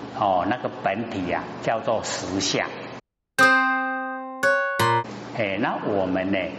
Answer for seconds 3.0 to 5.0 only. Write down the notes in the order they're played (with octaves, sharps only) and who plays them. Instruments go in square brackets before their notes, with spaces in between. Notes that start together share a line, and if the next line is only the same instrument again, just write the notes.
[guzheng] C4 C5 [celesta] D#6 G6
[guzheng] C#5 [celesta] F#6
[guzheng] A#2 B5 C6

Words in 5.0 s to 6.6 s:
哎，那我们呢，